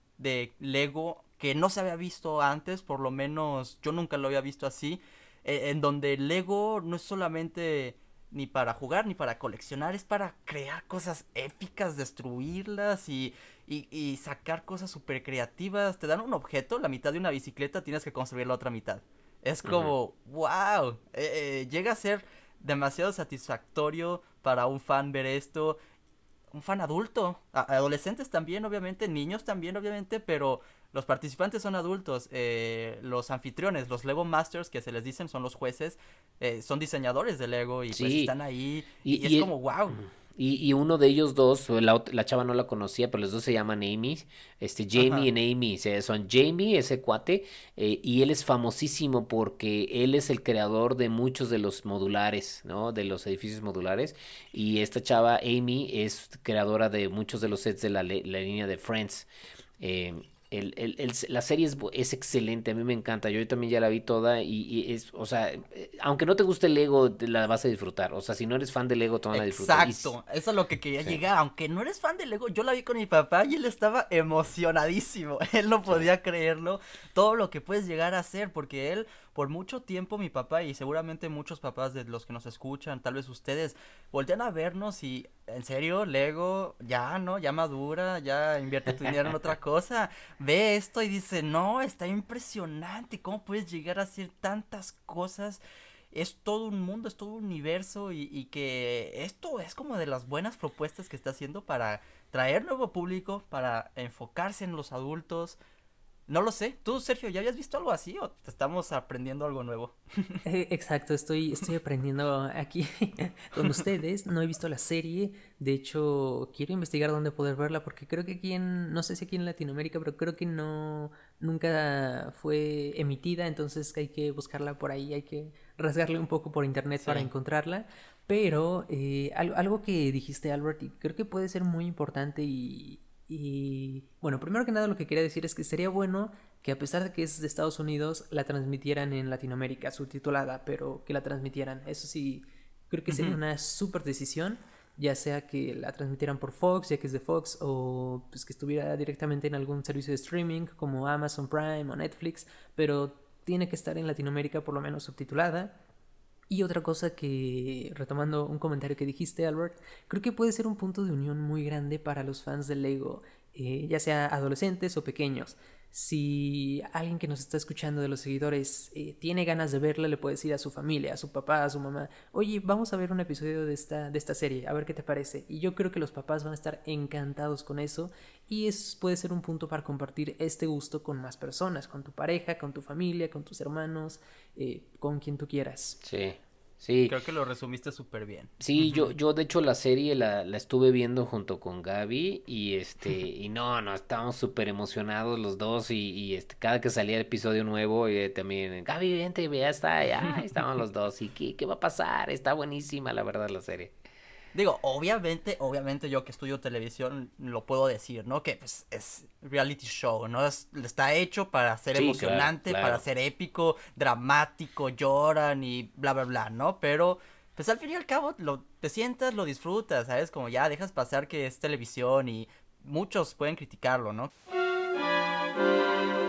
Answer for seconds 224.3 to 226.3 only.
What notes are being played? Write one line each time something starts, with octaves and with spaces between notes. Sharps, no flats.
F#4 F5
F3 D4 D5 G#5 B5
G3 D4 F4 G4 C5 B5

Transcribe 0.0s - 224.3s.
de Lego que no se había visto antes, por lo menos yo nunca lo había visto así, eh, en donde Lego no es solamente ni para jugar ni para coleccionar, es para crear cosas épicas, destruirlas y, y, sacar cosas súper creativas. Te dan un objeto, la mitad de una bicicleta, tienes que construir la otra mitad. Es como, wow, eh, eh, llega a ser demasiado satisfactorio para un fan ver esto un fan adulto. adolescentes también, obviamente, niños también, obviamente, pero los participantes son adultos. Eh, los anfitriones, los Lego Masters, que se les dicen, son los jueces, eh, son diseñadores de Lego y pues están ahí. Y, es como, wow. Y, uno de ellos dos, la, la, chava no la conocía, pero los dos se llaman Amy. Este, Jamie y Amy. Son Jamie, ese cuate, eh, y él es famosísimo porque él es el creador de muchos de los modulares, ¿no? De los edificios modulares. Y esta chava, Amy, es creadora de muchos de los sets de la, la línea de Friends. Eh, el, el, el, la serie es, es, excelente, a mí me encanta, yo también ya la vi toda y, es, o sea, eh, aunque no te guste el Lego, la vas a disfrutar, o sea, si no eres fan de Lego, te van a disfrutar. Exacto, eso es lo que quería llegar, aunque no eres fan de Lego, yo la vi con mi papá y él estaba emocionadísimo, él no podía creerlo, todo lo que puedes llegar a hacer, porque él, por mucho tiempo, mi papá y seguramente muchos papás de los que nos escuchan, tal vez ustedes, voltean a vernos y en serio, Lego, ya, ¿no? Ya madura, ya invierte tu dinero en otra cosa. Ve esto y dice, no, está impresionante. ¿Cómo puedes llegar a hacer tantas cosas? Es todo un mundo, es todo un universo y, y que esto es como de las buenas propuestas que está haciendo para traer nuevo público, para enfocarse en los adultos, no lo sé. ¿Tú, Sergio, ya habías visto algo así o te estamos aprendiendo algo nuevo? Eh, exacto, estoy, estoy aprendiendo aquí con ustedes. No he visto la serie. De hecho, quiero investigar dónde poder verla porque creo que aquí en, no sé si aquí en Latinoamérica, pero creo que no, nunca fue emitida. Entonces hay que buscarla por ahí, hay que rasgarle un poco por internet para encontrarla. Pero eh, algo, algo que dijiste, Albert, y creo que puede ser muy importante y y bueno, primero que nada lo que quería decir es que sería bueno que a pesar de que es de Estados Unidos, la transmitieran en Latinoamérica, subtitulada, pero que la transmitieran. Eso sí, creo que sería una súper decisión, ya sea que la transmitieran por Fox, ya que es de Fox, o pues que estuviera directamente en algún servicio de streaming como Amazon Prime o Netflix, pero tiene que estar en Latinoamérica por lo menos subtitulada y otra cosa que, retomando un comentario que dijiste, Albert, creo que puede ser un punto de unión muy grande para los fans de Lego, eh, ya sea adolescentes o pequeños. Si alguien que nos está escuchando de los seguidores eh, tiene ganas de verla, le puede decir a su familia, a su papá, a su mamá, oye, vamos a ver un episodio de esta, de esta serie, a ver qué te parece. Y yo creo que los papás van a estar encantados con eso y es, puede ser un punto para compartir este gusto con más personas, con tu pareja, con tu familia, con tus hermanos, eh, con quien tú quieras. Sí. Sí. Creo que lo resumiste súper bien. Sí, yo, yo de hecho la serie la, la, estuve viendo junto con Gaby y este, y no, no, estábamos súper emocionados los dos y, y, este, cada que salía el episodio nuevo y eh, también, Gaby, vente, ya está, ya, estaban los dos y ¿qué, qué va a pasar? Está buenísima la verdad la serie. Digo, obviamente, obviamente yo que estudio televisión lo puedo decir, ¿no? Que pues es reality show, ¿no? está hecho para ser emocionante, para ser épico, dramático, lloran y bla, bla, bla, ¿no? Pero pues al fin y al cabo lo, te sientas, lo disfrutas, ¿sabes? Como ya dejas pasar que es televisión y muchos pueden criticarlo, ¿no?